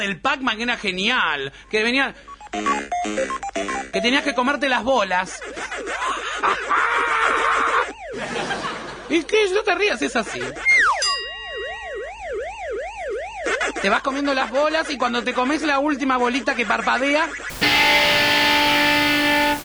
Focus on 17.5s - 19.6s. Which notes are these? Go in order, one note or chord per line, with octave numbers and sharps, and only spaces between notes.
D4 G#4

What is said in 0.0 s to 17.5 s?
El Pac-Man era genial. Que venía... Que tenías que comerte las bolas. ¿Y qué? No te rías, es así. Te vas comiendo las bolas y cuando te comes la última bolita que parpadea...